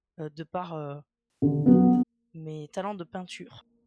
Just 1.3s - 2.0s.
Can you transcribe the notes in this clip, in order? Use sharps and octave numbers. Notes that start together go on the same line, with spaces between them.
D3
F#3 B3